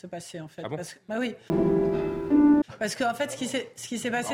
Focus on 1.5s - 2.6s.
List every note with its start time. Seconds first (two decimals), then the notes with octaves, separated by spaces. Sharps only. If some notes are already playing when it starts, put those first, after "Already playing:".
Already playing: E3 F3 G3 E4
2.30 D4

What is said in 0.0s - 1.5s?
se passer, en fait. Ah bon parce, bah oui,